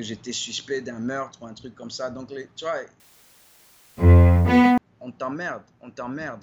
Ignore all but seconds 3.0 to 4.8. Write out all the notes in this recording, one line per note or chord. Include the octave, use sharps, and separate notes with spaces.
F2
B3